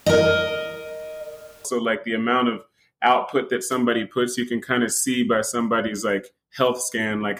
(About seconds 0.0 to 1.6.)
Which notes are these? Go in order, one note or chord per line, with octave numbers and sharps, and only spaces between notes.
A#4 D#5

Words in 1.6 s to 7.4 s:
So like the amount of output that somebody puts, you can kind of see by somebody's like health scan, like